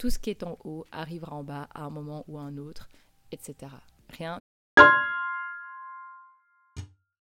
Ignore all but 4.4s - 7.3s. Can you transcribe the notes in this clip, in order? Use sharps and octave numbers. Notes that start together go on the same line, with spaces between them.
C6 F6 G#6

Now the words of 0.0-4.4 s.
tout ce qui est en haut arrivera en bas à un moment ou à un autre, etc. rien